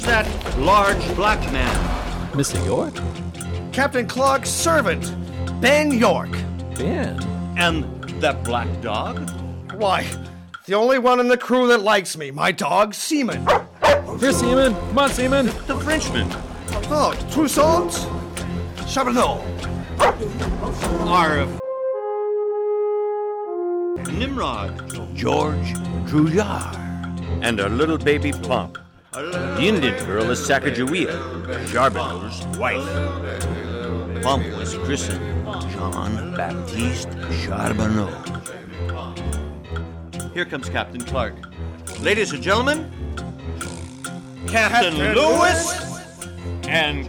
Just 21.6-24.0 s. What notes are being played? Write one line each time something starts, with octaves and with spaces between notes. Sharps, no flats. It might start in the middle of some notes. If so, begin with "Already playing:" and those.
Already playing: C5
G#4
G#4
F4